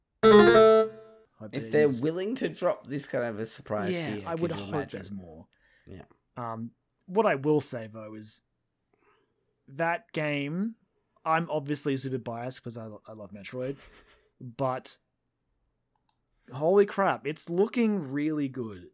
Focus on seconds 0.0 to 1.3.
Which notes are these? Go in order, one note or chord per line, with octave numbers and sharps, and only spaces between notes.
A3
G#3
F4
A#3
A3